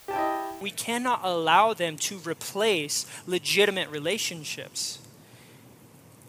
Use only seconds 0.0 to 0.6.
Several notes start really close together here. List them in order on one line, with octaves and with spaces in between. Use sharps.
G4 A5 G5 E4 D#5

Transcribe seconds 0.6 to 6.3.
we cannot allow them to replace legitimate relationships.